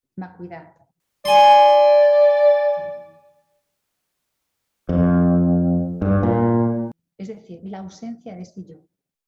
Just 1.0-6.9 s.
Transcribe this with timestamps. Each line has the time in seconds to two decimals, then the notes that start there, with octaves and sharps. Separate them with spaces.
1.25 D5 G#5 C6
4.89 F2
6.02 G2
6.23 A#2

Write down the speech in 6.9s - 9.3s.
es decir, la ausencia de ese yo.